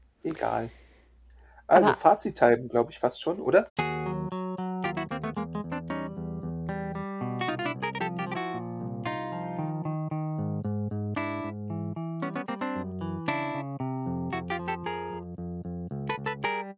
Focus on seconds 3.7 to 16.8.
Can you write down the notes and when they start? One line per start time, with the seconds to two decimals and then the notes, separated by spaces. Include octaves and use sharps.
3.79 D#2 F#4 G#4
4.06 F#3
4.32 F#3
4.58 F#3
4.84 D#2 F4 G4
4.97 E4 F#4
5.10 D#2 A#3 C4
5.24 A3 B3
5.37 E2 G#3 A#3
5.55 G#3
5.64 E2
5.72 C4 D4
5.90 G3 C#4 D#4
6.17 E2
6.43 E2
6.69 G3
6.95 G3
7.21 B2
7.41 F#4
7.48 C2 D#4 F4
7.59 F4
7.65 D4 E4
7.75 C2
7.83 G#4 A#4
7.95 A#4
8.00 F3 G4 A4
8.19 F4 G4
8.26 F3
8.32 G4
8.35 E4 F#4
8.54 A#2
8.80 C2
9.06 C2 D#4 F4
9.32 F3
9.59 D#3
9.85 D#3
10.11 D#3
10.39 G#2
10.65 G#2
10.91 G#2
11.16 G#2 D4 E4
11.44 G#2
11.70 E3
11.96 E3
12.22 G3 B3 C#4
12.36 B3 C#4
12.48 G3 A#3 C4
12.61 C4 D4
12.75 F#2
13.01 E3
13.28 C#3 D4 E4
13.54 C#3
13.80 C3
14.06 F2
14.33 F2 E4 F#4
14.50 F4 G4
14.59 F3
14.68 G4 A4
14.86 F2 G#4 A#4
15.13 F2
15.38 F2
15.65 F2
15.91 C#2
16.09 A4 B4
16.18 C#2
16.26 A4 B4
16.44 G3 G#4 A#4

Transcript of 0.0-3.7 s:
egal. Also Aber, Fazit-Time, glaube ich, fast schon, oder?